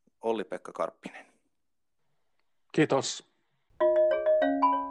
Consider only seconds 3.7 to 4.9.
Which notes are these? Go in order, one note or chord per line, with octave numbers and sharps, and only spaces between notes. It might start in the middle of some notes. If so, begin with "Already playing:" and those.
F4 D#5
D#5
G#4 C#5
D#5
C#4 C#5 F5
G#5 B5
C#5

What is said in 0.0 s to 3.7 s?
Olli-Pekka Karppinen. Kiitos.